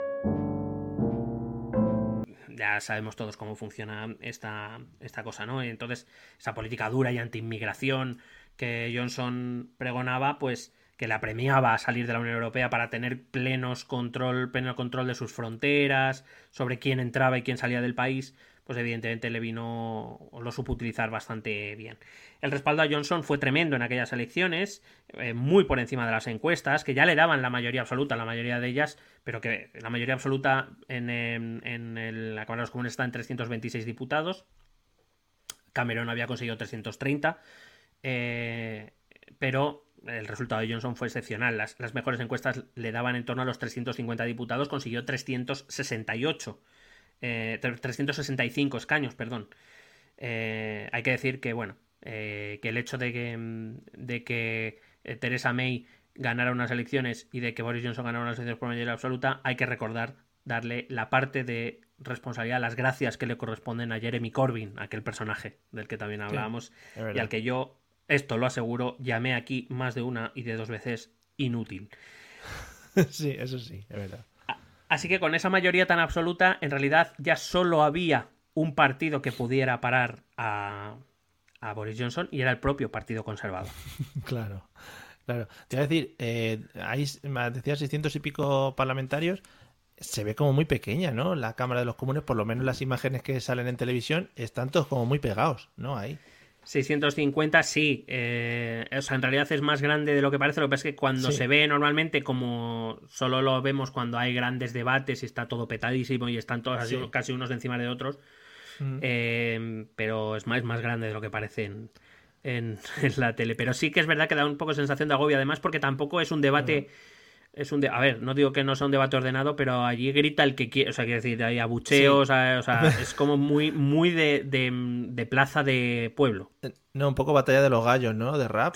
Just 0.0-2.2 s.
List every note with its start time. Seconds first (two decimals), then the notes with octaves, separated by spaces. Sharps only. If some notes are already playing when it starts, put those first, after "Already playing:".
Already playing: C#5
0.23 A1 G2 D3
0.98 C2 A#2
1.73 B1 A2 E3 C5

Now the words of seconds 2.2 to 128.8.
ya sabemos todos cómo funciona esta, esta cosa, ¿no? Entonces, esa política dura y anti-inmigración que Johnson pregonaba, pues que la premiaba a salir de la Unión Europea para tener plenos control, pleno control de sus fronteras, sobre quién entraba y quién salía del país, pues evidentemente le vino o lo supo utilizar bastante bien. El respaldo a Johnson fue tremendo en aquellas elecciones, eh, muy por encima de las encuestas, que ya le daban la mayoría absoluta, la mayoría de ellas, pero que la mayoría absoluta en, en, la Cámara de los Comunes está en 326 diputados. Cameron había conseguido 330, eh, pero el resultado de Johnson fue excepcional. Las, las mejores encuestas le daban en torno a los 350 diputados, consiguió 368 365 eh, escaños, perdón. Eh, hay que decir que, bueno, eh, que el hecho de que, mm, de que Theresa May ganara unas elecciones y de que Boris Johnson ganara unas elecciones por mayoría absoluta, hay que recordar darle la parte de responsabilidad, las gracias que le corresponden a Jeremy Corbyn, aquel personaje del que también hablábamos, y al que yo, esto lo aseguro, llamé aquí más de una y de dos veces inútil. sí, eso sí, es verdad. Así que con esa mayoría tan absoluta, en realidad ya solo había un partido que pudiera parar a, Boris Johnson y era el propio Partido Conservador. claro, claro. Te voy a decir, eh, hay, decía 600 y pico parlamentarios, se ve como muy pequeña, ¿no? La Cámara de los Comunes, por lo menos las imágenes que salen en televisión, están todos como muy pegados, ¿no? Ahí. 650 sí, eh, o sea, en realidad es más grande de lo que parece, lo que pasa es que cuando se ve normalmente como solo lo vemos cuando hay grandes debates y está todo petadísimo y están todos así, casi unos encima de otros, mm. eh, pero es más, más grande de lo que parece en, en, la tele. Pero sí que es verdad que da un poco sensación de agobio, además porque tampoco es un debate es un a ver, no digo que no sea un debate ordenado, pero allí grita el que quiere, o sea, quiero decir, hay abucheos, o sea, es como muy muy de, de, plaza de pueblo. Eh, no, un poco batalla de los gallos, ¿no? De rap.